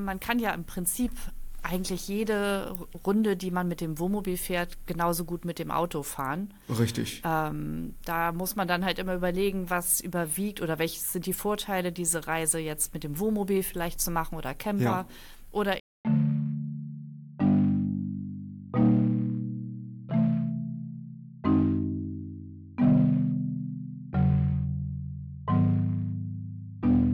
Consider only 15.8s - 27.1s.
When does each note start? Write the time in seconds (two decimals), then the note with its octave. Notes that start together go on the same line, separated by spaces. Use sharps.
16.05 D3 F3 A3
17.40 G2 D3 G3 B3 D4
18.74 B2 G3 A#3 D#4
20.09 C3 E3 A3
21.44 F#2 D#3 G#3 C4 D#4
22.78 C3 D#3 G3 B3
24.13 E2 C#3 F#3
25.48 G#2 D#3 F#3 B3
26.83 E2 B2 G3 B3 D4